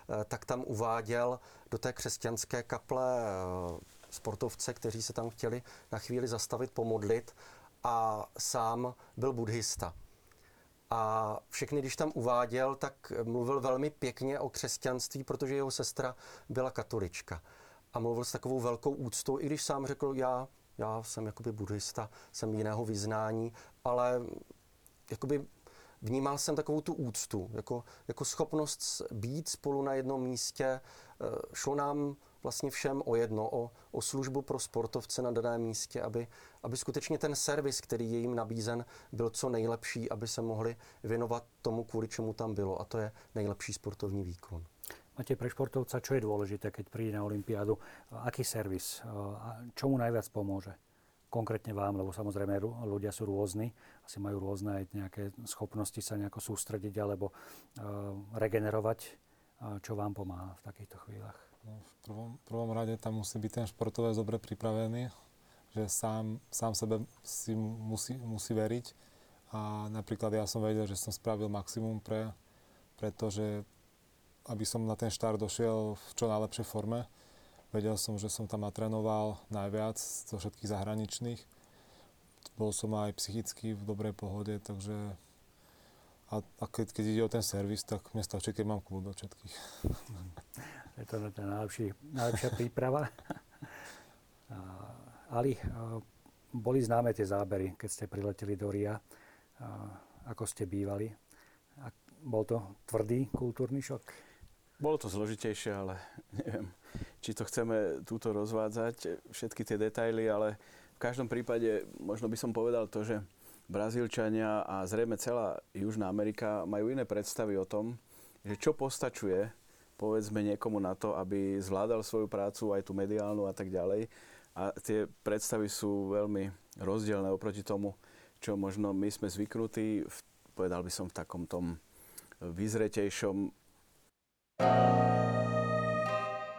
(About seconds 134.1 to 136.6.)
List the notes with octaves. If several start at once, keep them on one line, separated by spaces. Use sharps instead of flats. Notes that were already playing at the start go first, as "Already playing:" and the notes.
A#1 C4 F#4 A#4 C#5 D#5 E5
G4 C5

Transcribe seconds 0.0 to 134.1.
tak tam uváděl do té křesťanské kaple uh, sportovce, kteří se tam chtěli na chvíli zastavit, pomodlit a sám byl buddhista. A všechny, když tam uváděl, tak mluvil velmi pěkně o křesťanství, protože jeho sestra byla katolička. A mluvil s takovou velkou úctou, i když sám řekl, já, já jsem jakoby buddhista, jsem jiného vyznání, ale jakoby vnímal jsem takovou tu úctu, jako, jako schopnost být spolu na jednom místě. E, šlo nám vlastně všem o jedno, o, o službu pro sportovce na daném místě, aby, aby skutečně ten servis, který je jim nabízen, byl co nejlepší, aby se mohli věnovat tomu, kvůli čemu tam bylo. A to je nejlepší sportovní výkon. Máte pre športovca, čo je dôležité, keď príde na Olympiádu? Aký servis? Čo mu najviac pomôže? Konkrétne vám, lebo samozrejme ľudia sú rôzni, asi majú rôzne aj nejaké schopnosti sa nejako sústrediť alebo regenerovať. Čo vám pomáha v takýchto chvíľach? No, v prvom, prvom rade tam musí byť ten športovec dobre pripravený, že sám, sám sebe si musí, musí veriť. A napríklad ja som vedel, že som spravil maximum pre, pretože aby som na ten štart došiel v čo najlepšej forme. Vedel som, že som tam natrénoval najviac zo všetkých zahraničných. Bol som aj psychicky v dobrej pohode, takže a, a keď, keď ide o ten servis, tak mne stačí, keď mám kľud do všetkých. Je to tá najlepší, najlepšia príprava. Ali, boli známe tie zábery, keď ste prileteli do Ria. Ako ste bývali? Bol to tvrdý kultúrny šok? Bolo to zložitejšie, ale neviem, či to chceme túto rozvádzať, všetky tie detaily, ale v každom prípade možno by som povedal to, že Brazílčania a zrejme celá Južná Amerika majú iné predstavy o tom, že čo postačuje povedzme niekomu na to, aby zvládal svoju prácu, aj tú mediálnu a tak ďalej. A tie predstavy sú veľmi rozdielne oproti tomu, čo možno my sme zvyknutí, v, povedal by som v takom tom vyzretejšom